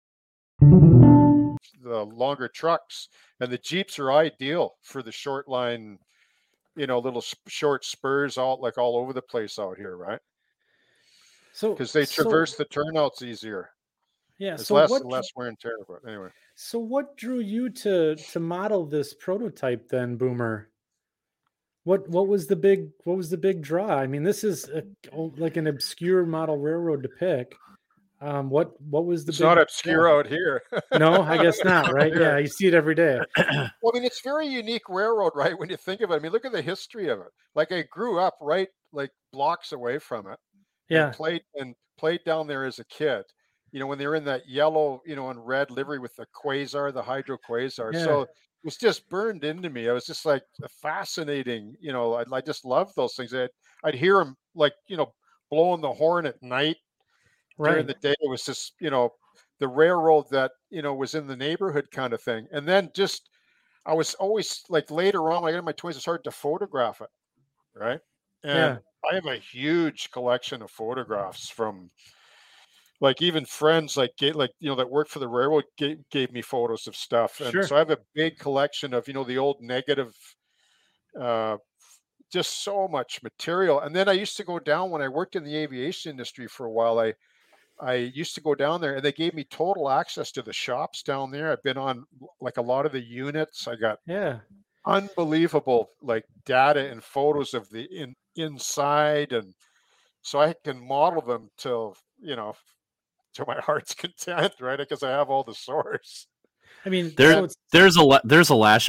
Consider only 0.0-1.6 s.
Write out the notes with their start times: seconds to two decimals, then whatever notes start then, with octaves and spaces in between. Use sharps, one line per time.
0.62 D3
0.72 F#3
0.82 E3
0.92 B2
1.03 D4